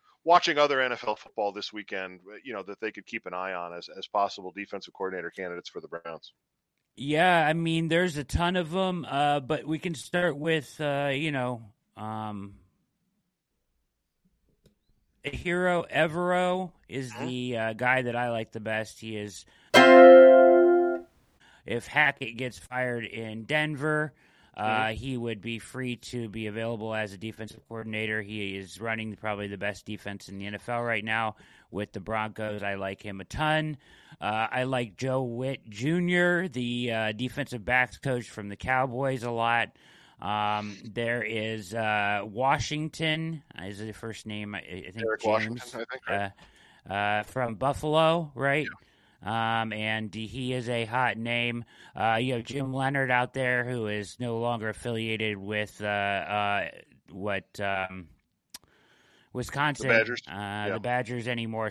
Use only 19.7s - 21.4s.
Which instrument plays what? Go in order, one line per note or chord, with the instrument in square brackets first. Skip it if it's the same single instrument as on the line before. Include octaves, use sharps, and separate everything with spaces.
[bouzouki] C4 F4 C5 E5